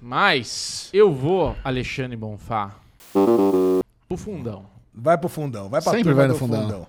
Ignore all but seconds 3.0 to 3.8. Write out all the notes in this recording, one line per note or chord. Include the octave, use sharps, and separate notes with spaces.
G2
A#2
G2
F#2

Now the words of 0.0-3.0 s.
Mas eu vou, Alexandre Bonfá,